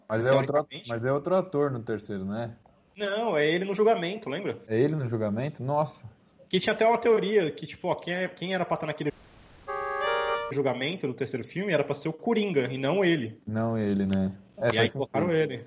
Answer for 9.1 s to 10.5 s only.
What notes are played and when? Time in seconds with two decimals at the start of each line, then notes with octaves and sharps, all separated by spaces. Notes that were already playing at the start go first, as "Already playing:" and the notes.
9.68 G4 G#4 C#5
10.01 A#4 D5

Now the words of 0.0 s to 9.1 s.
Mas é, outro, mas é outro ator no terceiro, né? Não, é ele no julgamento, lembra? É ele no julgamento? Nossa. Que tinha até uma teoria que, tipo, ó, quem, é- quem era pra estar naquele